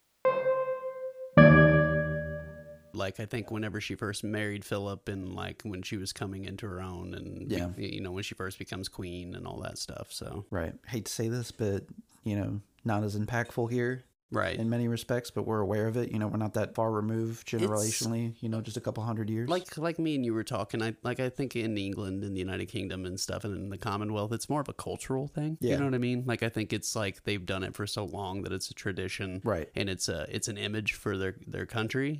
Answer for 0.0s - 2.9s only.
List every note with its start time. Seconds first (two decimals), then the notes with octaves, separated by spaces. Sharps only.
0.25 C5
1.37 D#2 D5 G#6